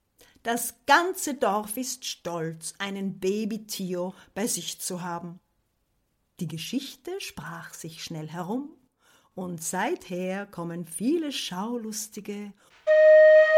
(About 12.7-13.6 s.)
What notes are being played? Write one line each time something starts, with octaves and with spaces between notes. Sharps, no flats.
D#5